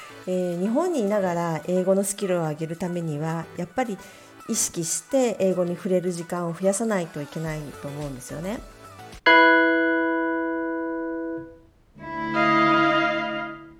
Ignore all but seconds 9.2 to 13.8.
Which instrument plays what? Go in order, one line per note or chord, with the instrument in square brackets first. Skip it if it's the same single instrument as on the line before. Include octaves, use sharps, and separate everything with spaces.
[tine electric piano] E4 B4 B5 F#6 G#6 C7
[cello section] D2 E4
[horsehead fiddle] D#5 F5